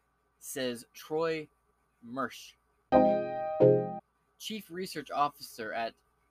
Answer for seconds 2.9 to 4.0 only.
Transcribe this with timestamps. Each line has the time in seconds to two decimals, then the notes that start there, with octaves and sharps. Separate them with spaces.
2.92 C3 F3 G#3 C4 D#4 D#5 G5
3.60 C3 F3 G#3 C4 D#4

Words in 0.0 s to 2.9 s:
says Troy Mursch,